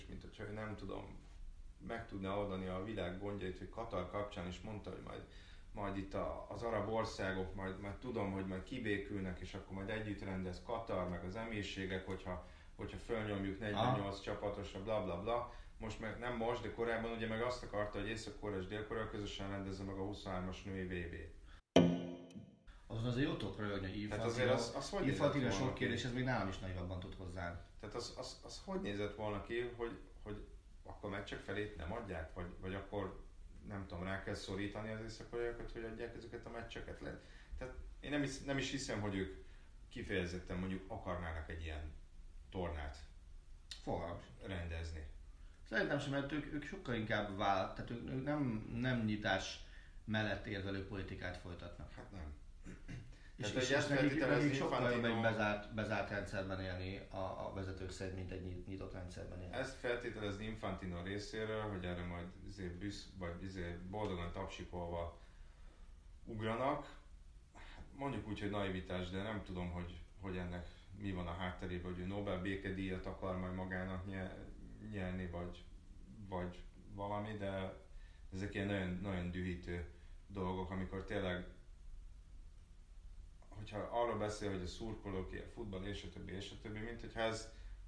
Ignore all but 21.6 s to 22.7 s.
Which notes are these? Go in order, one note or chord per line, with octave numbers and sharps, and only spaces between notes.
F2